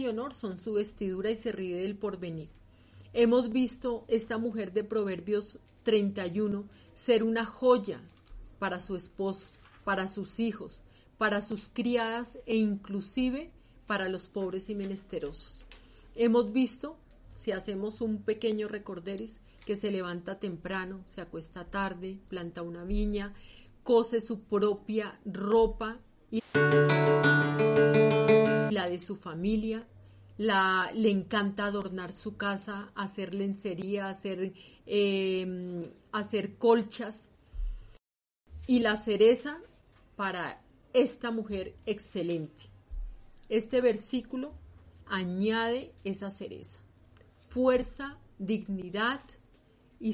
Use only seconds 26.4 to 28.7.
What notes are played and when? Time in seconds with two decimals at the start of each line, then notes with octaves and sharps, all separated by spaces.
26.55 D3 F#4
26.71 D3
26.89 F#3 E4
27.06 D3
27.23 D3 D4
27.42 D3
27.59 A3
27.76 D3
27.94 A3
28.11 A3
28.28 A3
28.45 D3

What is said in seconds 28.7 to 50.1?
la de su familia. La, le encanta adornar su casa, hacer lencería, hacer, em, hacer colchas. Y la cereza para esta mujer excelente. Este versículo añade esa cereza. Fuerza, dignidad y